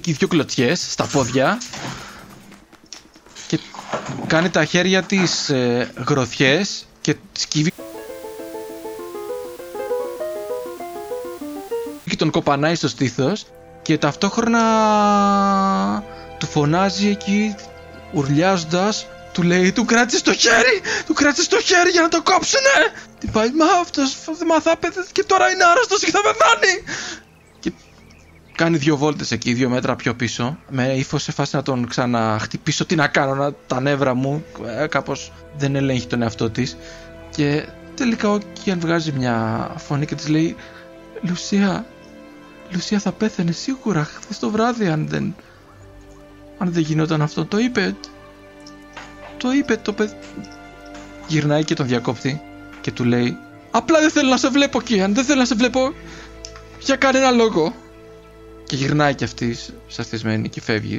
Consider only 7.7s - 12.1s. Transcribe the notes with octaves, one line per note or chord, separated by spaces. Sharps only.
E4 C#5
A4 C#5
E4 C5
A4
E4 C5
A4
E4
A4
F4
G#4
B4
F4
F4 C5
G#4 C5
B4
F4 C#5
F4 D#5
G#4
B4
F4
F4 F5
G#4
B4
F4
D4
G4
A#4
D4